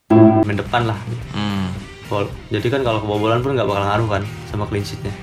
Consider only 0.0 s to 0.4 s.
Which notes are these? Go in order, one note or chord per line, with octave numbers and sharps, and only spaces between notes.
A2 E4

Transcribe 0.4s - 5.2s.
main depan lah. Hmm. Jadi kan kalau kebobolan pun nggak bakal ngaruh kan sama clean sheetnya.